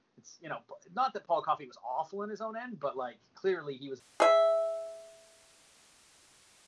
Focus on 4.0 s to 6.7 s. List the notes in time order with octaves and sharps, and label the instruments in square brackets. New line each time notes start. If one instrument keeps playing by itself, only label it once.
[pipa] G#4 E5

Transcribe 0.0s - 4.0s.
it's you know not that Paul Coffey was awful in his own end, but like clearly he was